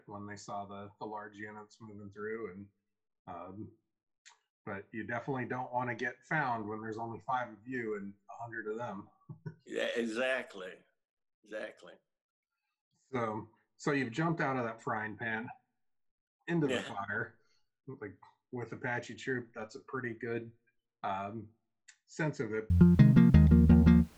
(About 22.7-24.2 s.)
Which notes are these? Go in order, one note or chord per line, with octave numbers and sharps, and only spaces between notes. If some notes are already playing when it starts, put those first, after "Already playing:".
Already playing: F2
F3
C3 D#3 G#3
F3 A#3
D#2 D#3 G#3
F3 A#3
D#2 F3 A#3
F3 A#3